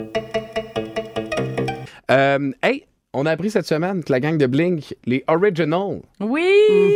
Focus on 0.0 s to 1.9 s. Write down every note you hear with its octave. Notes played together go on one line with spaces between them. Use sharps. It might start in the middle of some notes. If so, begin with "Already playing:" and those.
Already playing: A2
A3
A3
A3
A2
A3
A2
D#5
C2 F5
C2
G5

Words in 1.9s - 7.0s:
Euh, hey, on a appris cette semaine que la gang de Blink, les Originals, Oui!